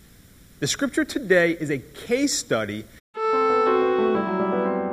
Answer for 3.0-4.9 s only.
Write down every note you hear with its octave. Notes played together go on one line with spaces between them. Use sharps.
A4
C4
B3
C4 F#4
B3
A3
G3 E4
F#3
G3
B3
C4